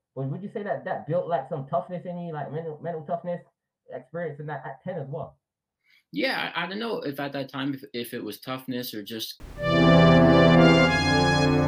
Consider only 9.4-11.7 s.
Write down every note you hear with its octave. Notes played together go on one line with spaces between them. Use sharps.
E2 C3 E3 D5
D5
F5
F2 D3 G#5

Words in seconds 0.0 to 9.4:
But would you say that that built like some toughness in you, like mental mental toughness, experience in that at ten as well? Yeah, I, don't know if at that time if, if it was toughness or just